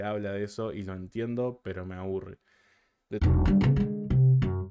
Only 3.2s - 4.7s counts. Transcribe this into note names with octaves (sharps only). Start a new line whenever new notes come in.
E1 B1
D3 G3
C#3 B3
D3 G#3
C3
F#2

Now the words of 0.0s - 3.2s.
habla de eso y lo entiendo, pero me aburre. De